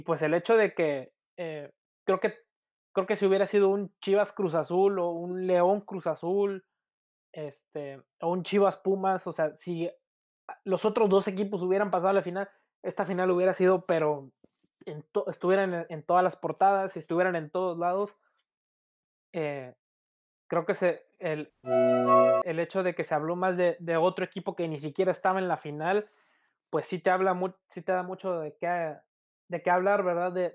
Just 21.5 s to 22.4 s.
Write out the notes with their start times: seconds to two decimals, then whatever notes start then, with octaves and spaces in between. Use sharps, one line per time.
21.66 B2 E5 F#5
22.06 C#5 E5